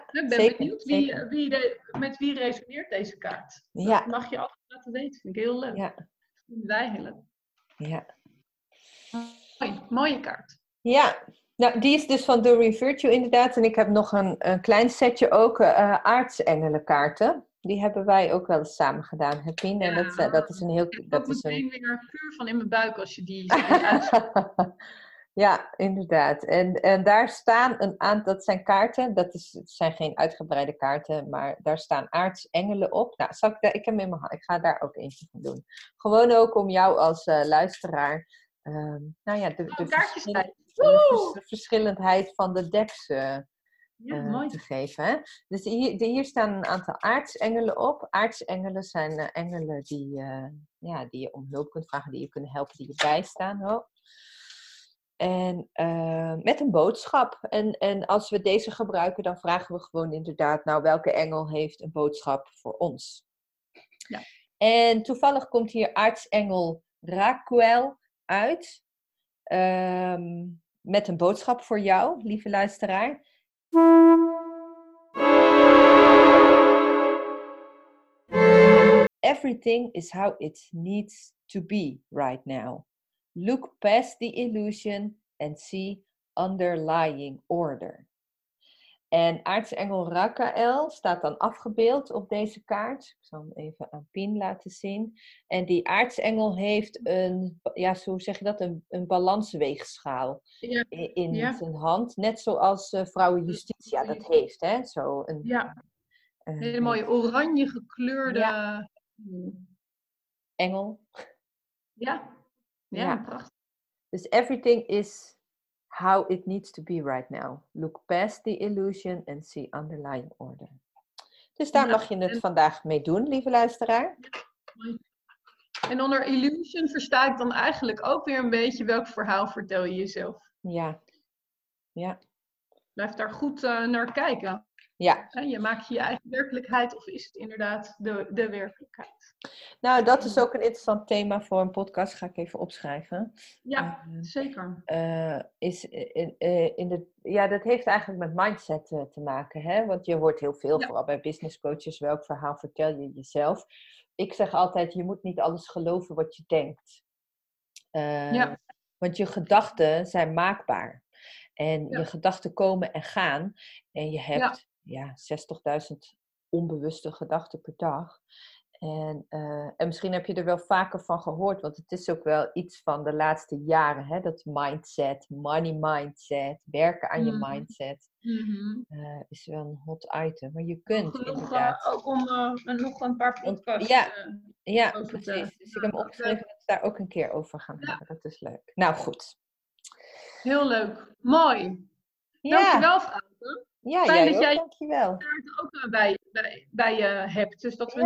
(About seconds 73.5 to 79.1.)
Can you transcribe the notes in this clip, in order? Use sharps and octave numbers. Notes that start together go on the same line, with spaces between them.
E4
D4 E4 G#4 C5 C#5
F3 G#3 A4 C5 C#5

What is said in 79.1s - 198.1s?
Everything is how it needs to be right now. Look past the illusion and see underlying order. En aartsengel Rakael staat dan afgebeeld op deze kaart. Ik zal hem even aan Pien laten zien. En die aartsengel heeft een, ja, zo zeg je dat, een, een balansweegschaal Ja. in Ja. zijn hand. Net zoals eh vrouwen Justitia dat heeft. Hè? Zo een, Ja, een hele mooie oranje gekleurde. Ja. Engel. Ja, ja, Ja. prachtig. Dus everything is how it needs to be right now. Look past the illusion and see underlying order. Dus daar Ja, mag je het en- vandaag mee doen, lieve luisteraar. En onder illusion versta ik dan eigenlijk ook weer een beetje welk verhaal vertel je jezelf. Ja. Ja. Blijf daar goed eh, naar kijken. Ja. Je maakt je eigen werkelijkheid of is het inderdaad de, de werkelijkheid? Nou, dat is ook een interessant thema voor een podcast. Ga ik even opschrijven. Ja, Eh, zeker. eh, is in, eh, in de, ja, dat heeft eigenlijk met mindset te maken. Hè? Want je hoort heel veel, Ja. vooral bij business coaches, welk verhaal vertel je jezelf. Ik zeg altijd, je moet niet alles geloven wat je denkt. Ja. Want je gedachten zijn maakbaar. En Ja. je gedachten komen en gaan. En je hebt ja. 60.000 onbewuste gedachten per dag. En, eh, en misschien heb je er wel vaker van gehoord, want het is ook wel iets van de laatste jaren, hè? dat mindset, money mindset, werken aan je Mhm. mindset, Mhm. eh, is wel een hot item. Maar je kunt Genoeg, eh, inderdaad. ook om nog een paar podcasts. ja. ja, te- precies. Dus ik heb me opgeschreven dat we daar ook een keer over gaan Ja. hebben. Dat is leuk. Nou goed. heel leuk. Mooi. Ja, Dankjewel, Frauke. Ja Fijn jij dat jij- dankjewel. kaart ook eh, bij, bij, bij je hebt. Dus dat we Ja.